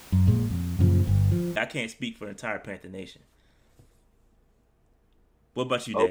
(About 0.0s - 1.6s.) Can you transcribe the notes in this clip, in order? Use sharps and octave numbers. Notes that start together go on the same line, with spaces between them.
F#2
A#1 A#2 G#3
F2
F#2 A#2 C#3 F3
G1
F3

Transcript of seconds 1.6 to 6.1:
I can't speak for the entire Panther Nation. What about you, Dave?